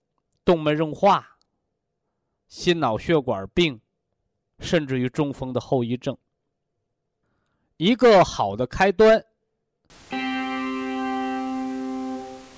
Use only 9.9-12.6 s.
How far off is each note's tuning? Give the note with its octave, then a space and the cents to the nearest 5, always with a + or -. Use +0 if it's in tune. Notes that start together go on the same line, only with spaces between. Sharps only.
C4 +0 G4 +0